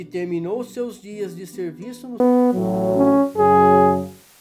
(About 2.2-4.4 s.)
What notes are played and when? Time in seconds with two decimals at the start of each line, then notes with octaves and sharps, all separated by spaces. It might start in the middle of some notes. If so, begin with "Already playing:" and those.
Already playing: B3
2.53 A1 A2 F#3
2.95 C#4
3.36 F#2 C#3 F#3 G#4